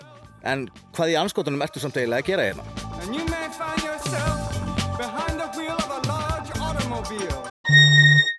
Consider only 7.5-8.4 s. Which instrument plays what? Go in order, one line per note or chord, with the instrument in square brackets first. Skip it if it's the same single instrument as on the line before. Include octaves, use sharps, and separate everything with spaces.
[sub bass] D3 [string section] A#6